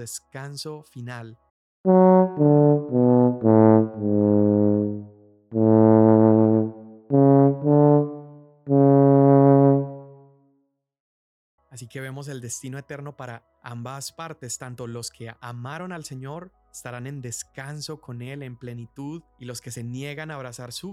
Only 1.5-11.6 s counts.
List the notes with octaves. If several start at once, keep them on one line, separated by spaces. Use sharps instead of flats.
F#3
D3
B2
A2
G#2
A2
C#3
D3
C#3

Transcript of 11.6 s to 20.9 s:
Así que vemos el destino eterno para ambas partes, tanto los que amaron al Señor estarán en descanso con Él en plenitud y los que se niegan a abrazar su